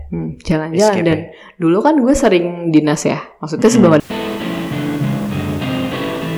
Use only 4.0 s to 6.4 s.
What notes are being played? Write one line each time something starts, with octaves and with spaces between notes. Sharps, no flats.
G#3 B3 E4 A4
F3 A3 C#4 E4
C#3 E3 A3 D4
C#3 E3 G#3
F#2 D3 G#3
C3 F3 G#3 C4 F4
A3 C#4 E4 G4 B4
E3 A3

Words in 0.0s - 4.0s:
Hmm, jalan-jalan dan dulu kan gue sering dinas ya. Maksudnya sebelum Hmm.